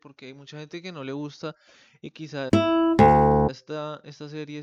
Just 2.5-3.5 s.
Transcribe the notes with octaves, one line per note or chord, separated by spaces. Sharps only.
E4
D2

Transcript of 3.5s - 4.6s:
esta, esta serie